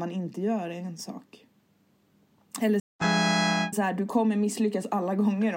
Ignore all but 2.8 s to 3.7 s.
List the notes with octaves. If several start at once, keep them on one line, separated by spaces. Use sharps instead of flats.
G2 F3 G#3 E5 G#5